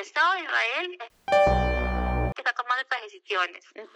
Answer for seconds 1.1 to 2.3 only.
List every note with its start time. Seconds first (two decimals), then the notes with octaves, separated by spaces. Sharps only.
1.28 D5 G5
1.47 B1